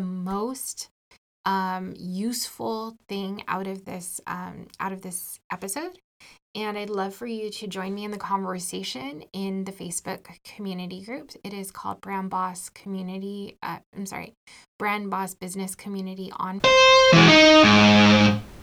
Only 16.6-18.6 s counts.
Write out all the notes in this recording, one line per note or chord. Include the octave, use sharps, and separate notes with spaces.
C5
E3 G#3
D#4
G#2